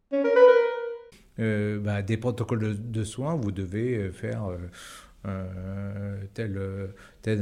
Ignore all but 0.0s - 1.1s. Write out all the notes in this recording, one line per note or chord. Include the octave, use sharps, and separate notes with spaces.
C#4
A#4
B4
A#4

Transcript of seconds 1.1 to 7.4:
euh, bah, des protocoles de, soins, vous devez euh, faire telle, telle,